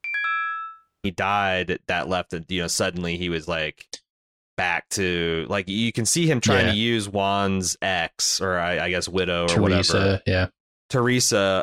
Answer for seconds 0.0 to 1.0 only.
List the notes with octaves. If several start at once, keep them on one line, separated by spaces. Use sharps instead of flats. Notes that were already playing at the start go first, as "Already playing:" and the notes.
D7
G#6
E6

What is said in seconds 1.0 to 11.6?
he died, that left. You know, suddenly he was like back to like you can see him trying Yeah. to use Juan's ex or I, I guess widow or Teresa whatever. yeah Teresa